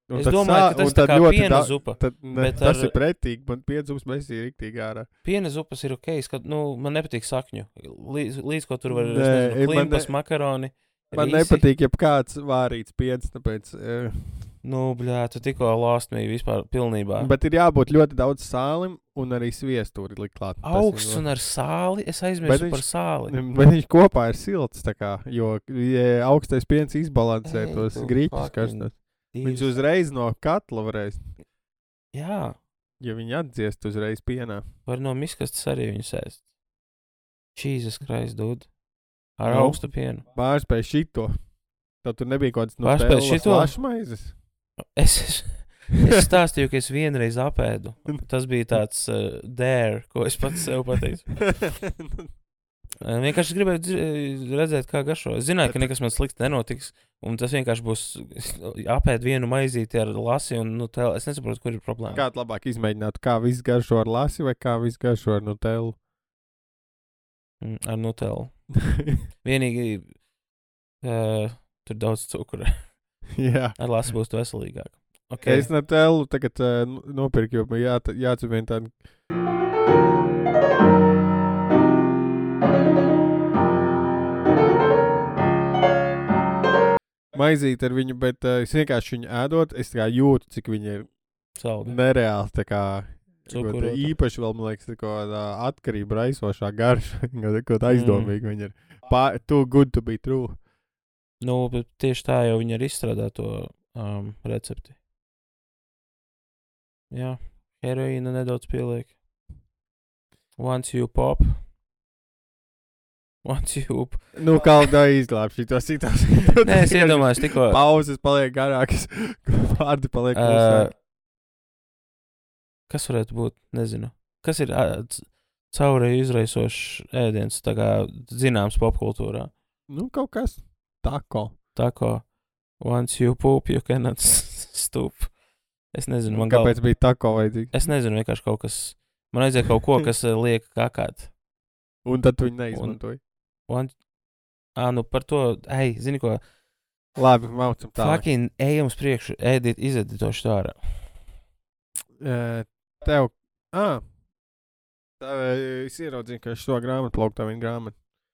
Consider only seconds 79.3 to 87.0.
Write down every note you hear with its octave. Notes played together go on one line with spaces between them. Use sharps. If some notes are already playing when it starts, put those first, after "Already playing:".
Already playing: A#1 A2 F3
F4
F#4
A4
D#2 C#3 F3 F#4 A#4
F5
D#5
C#5
C5
F#1 F#2 D#3 F#3 F#4 A#4
C2 C3 F3 D#4 F#4
F2 C#3 F3 C#4 F4
C#4
D#4
C#4
D#4
F#1 F2 C3 F3
F1 D#2 C#3 D#4 F#4
F4 A4
F#4 A#4
A4 C5
A#4 C#5
C#2 C#3 F3
F#5
C#5 F5
C#2 C#3 F#3
C5
A#4 C#5